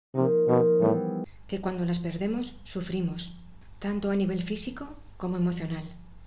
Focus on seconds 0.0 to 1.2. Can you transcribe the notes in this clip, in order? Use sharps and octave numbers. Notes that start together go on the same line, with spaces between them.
C3 F3 A#3 D#4
B2 F3 A#3 D#4
A2 E3 G3 B3 E4 G#4